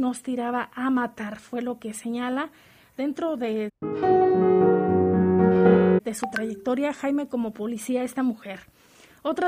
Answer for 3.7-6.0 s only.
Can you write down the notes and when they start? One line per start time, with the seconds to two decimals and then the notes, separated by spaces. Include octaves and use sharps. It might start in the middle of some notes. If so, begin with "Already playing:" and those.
3.82 D#3 G#4
4.03 F#4
4.08 D#3
4.21 F#4
4.34 F#3
4.41 G#4
4.61 D#3 F#4 A#4
4.88 F#2
5.13 F#3
5.39 F#3 F#4 A#4
5.54 A#4
5.65 F#3 G#4 B4